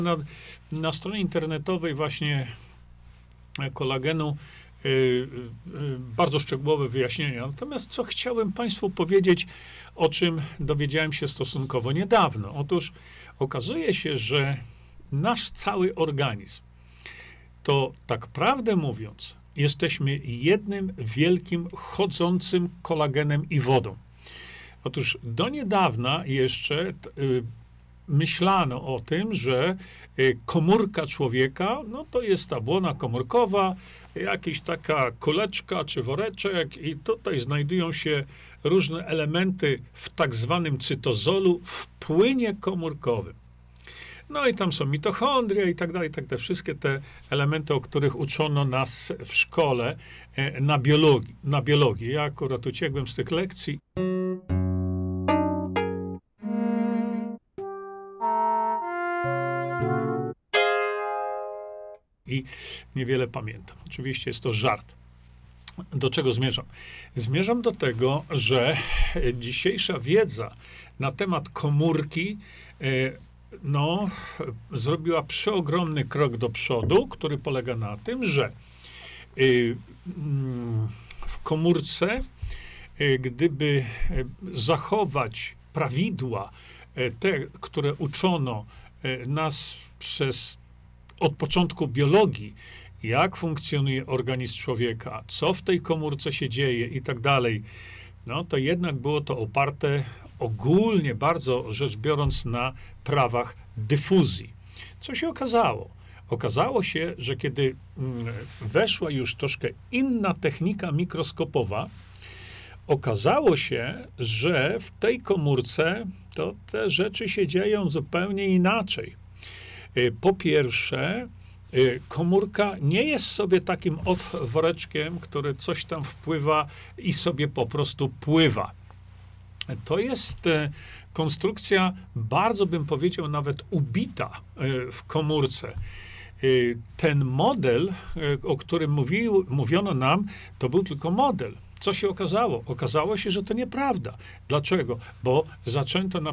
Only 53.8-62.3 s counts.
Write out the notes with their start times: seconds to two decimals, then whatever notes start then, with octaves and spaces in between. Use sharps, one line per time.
53.97 F#3
54.49 F#2
55.28 D4 D#4
55.76 G#4 A#4
56.42 G#3 A#3
57.58 G4
58.21 A3 A#5
58.82 F4
59.24 C3 C#5
59.79 A#2 C#3 F#4 A4
60.54 G#4 C5 D#5 F5